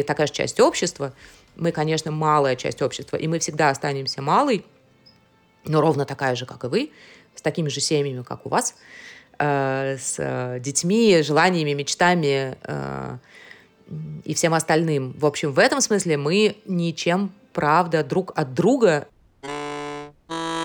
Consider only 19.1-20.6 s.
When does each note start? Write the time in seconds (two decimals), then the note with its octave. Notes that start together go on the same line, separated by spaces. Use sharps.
19.43 C#3
19.47 D3
20.31 E3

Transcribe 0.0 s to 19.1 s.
такая же часть общества, мы, конечно, малая часть общества, и мы всегда останемся малой, но ровно такая же, как и вы, с такими же семьями, как у вас, э, с детьми, желаниями, мечтами э, и всем остальным. В общем, в этом смысле мы ничем, правда, друг от друга